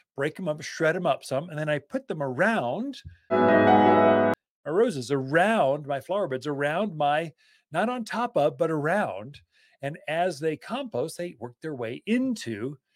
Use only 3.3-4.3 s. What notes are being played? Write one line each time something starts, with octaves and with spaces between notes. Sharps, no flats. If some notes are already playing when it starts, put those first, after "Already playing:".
Already playing: G#2 F#3 B3 E5 G#5
G#2 D#5
F#5
F#3 B3 E5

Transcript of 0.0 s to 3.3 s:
break them up, shred them up some, and then I put them around